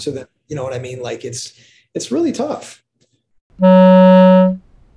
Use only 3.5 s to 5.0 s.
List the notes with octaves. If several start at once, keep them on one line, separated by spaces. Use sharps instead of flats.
F#3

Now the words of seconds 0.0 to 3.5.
So that you know what I mean. Like it's it's really tough.